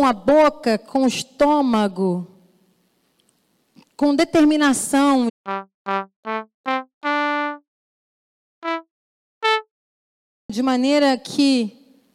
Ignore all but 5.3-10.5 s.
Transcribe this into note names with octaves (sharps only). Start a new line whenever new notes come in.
G3
G3
A3
C4
D4
E4
A4